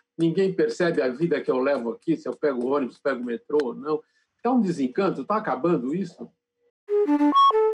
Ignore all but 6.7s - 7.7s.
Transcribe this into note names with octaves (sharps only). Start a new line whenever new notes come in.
G#4
D4
D4
C#6
A4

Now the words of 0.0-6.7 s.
ninguém percebe a vida que eu levo aqui, se eu pego o ônibus, pego o metrô ou não. É um desencanto, está acabando isso?